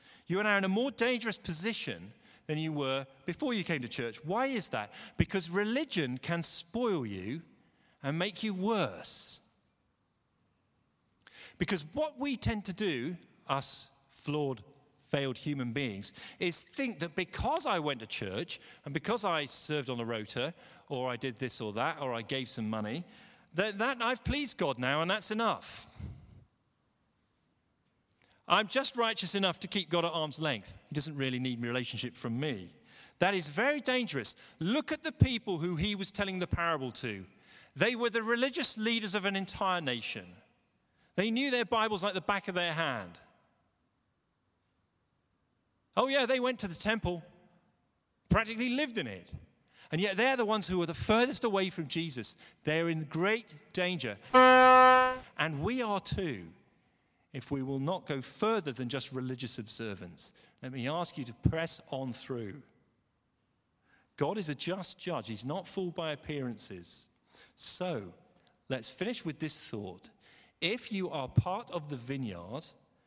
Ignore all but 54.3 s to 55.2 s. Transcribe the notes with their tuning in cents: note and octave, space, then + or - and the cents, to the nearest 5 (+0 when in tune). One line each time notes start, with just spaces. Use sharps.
C4 -40